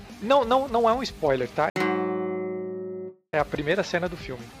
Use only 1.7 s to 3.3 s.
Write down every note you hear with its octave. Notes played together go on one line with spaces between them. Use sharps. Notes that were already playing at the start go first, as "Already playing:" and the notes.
G#2 F#3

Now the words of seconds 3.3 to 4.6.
É a primeira cena do filme.